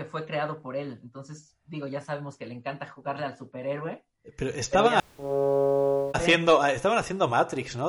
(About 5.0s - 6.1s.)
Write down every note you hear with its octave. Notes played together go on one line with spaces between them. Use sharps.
C#3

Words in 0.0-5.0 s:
fue creado por él. Entonces, digo, ya sabemos que le encanta jugarle al superhéroe. Pero estaban ves.